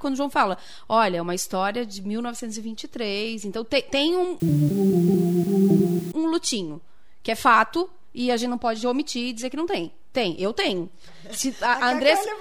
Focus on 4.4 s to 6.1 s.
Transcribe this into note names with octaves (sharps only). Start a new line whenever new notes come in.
E3
D3
G3
F3
G3
F3
G3
E3
F3